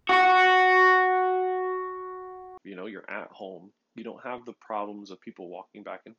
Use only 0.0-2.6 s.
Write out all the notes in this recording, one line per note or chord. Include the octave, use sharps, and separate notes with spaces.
F#4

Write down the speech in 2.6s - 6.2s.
You know, you're at home, you don't have the problems of people walking back and